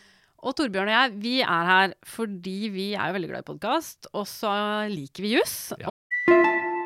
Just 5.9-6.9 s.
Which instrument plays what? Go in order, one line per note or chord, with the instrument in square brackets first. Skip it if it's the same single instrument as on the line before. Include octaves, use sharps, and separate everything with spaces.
[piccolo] B6
[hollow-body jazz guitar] F4 E5
A5